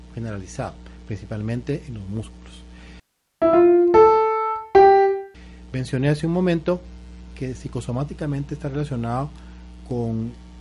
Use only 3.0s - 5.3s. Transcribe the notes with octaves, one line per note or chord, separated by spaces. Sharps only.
E4
F4
A4
G4